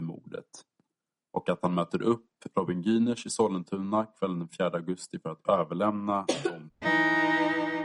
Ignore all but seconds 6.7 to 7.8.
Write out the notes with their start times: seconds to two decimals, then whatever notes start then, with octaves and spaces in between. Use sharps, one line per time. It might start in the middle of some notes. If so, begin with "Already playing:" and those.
6.83 E3 D#4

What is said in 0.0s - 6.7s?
mordet. Och att han möter upp Robin Gyners i Sollentuna kvällen den 4 augusti för att överlämna dem